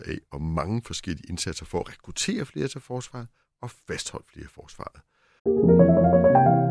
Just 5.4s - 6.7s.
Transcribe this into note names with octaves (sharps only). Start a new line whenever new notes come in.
A#3 G4
G#4
F2
A#4
E3 C#5
E5
F2 C#5
F5
A#3 C#5
C#5
C3
G5
E3 F5